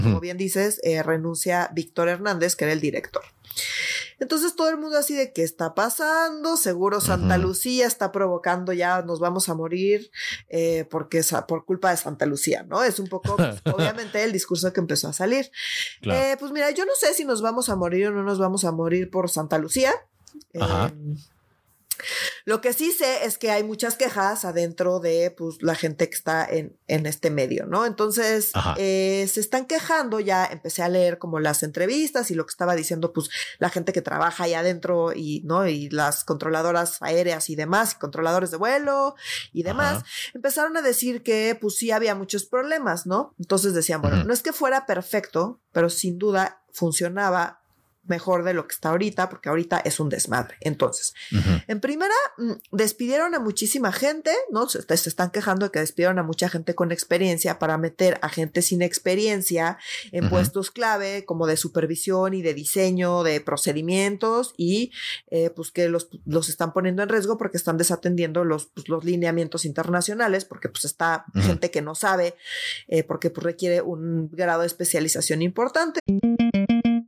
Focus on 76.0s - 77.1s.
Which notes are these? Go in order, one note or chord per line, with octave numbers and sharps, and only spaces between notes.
G3
A#3
A#3
G3
A#3
A#3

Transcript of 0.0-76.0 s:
como bien dices, eh, renuncia Víctor Hernández, que era el director. Entonces todo el mundo así de qué está pasando, seguro Santa Lucía está provocando ya, nos vamos a morir eh, porque es por culpa de Santa Lucía, ¿no? Es un poco, pues, obviamente, el discurso que empezó a salir. Pues mira, yo no sé si nos vamos a morir o no nos vamos a morir por Santa Lucía. Ajá. Lo que sí sé es que hay muchas quejas adentro de pues, la gente que está en, en este medio, ¿no? Entonces, eh, se están quejando, ya empecé a leer como las entrevistas y lo que estaba diciendo, pues, la gente que trabaja ahí adentro y, ¿no? Y las controladoras aéreas y demás, y controladores de vuelo y demás, empezaron a decir que, pues, sí había muchos problemas, ¿no? Entonces decían, bueno, no es que fuera perfecto, pero sin duda funcionaba mejor de lo que está ahorita, porque ahorita es un desmadre. Entonces, en primera, mm, despidieron a muchísima gente, ¿no? Se, están quejando de que despidieron a mucha gente con experiencia para meter a gente sin experiencia en puestos clave como de supervisión y de diseño de procedimientos y eh, pues que los, los están poniendo en riesgo porque están desatendiendo los, pues, los lineamientos internacionales, porque pues está gente que no sabe, eh, porque pues requiere un grado de especialización importante.